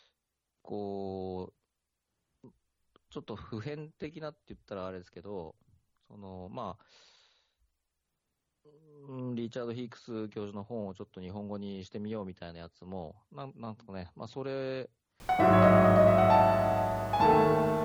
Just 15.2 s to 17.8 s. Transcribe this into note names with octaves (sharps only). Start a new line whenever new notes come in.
F#5
A1 G#2 F#3 E5
C#5
D#5
D#5
D#5
D#5
E5
F#5
A5
G#5
D#2 D#3 A3 A5